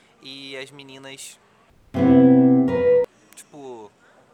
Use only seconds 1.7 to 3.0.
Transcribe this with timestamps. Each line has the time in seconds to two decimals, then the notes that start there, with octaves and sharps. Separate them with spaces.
1.94 C3 B3 E4
2.68 A#4 B4